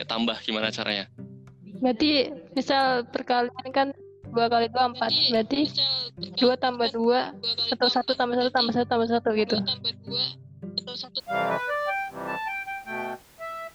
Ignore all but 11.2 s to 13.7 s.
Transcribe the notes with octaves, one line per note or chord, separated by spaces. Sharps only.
F2 C3 E3 G3 F5
B4
D5
G5
F2 C3 E3 G3
A5
G5
G5
B2 A3 G5
E5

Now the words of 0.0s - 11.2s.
tambah. Gimana caranya? Berarti misal perkalian kan dua kali dua empat. Berarti misal dua tambah dua atau satu tambah satu tambah satu tambah satu gitu. dua tambah dua atau satu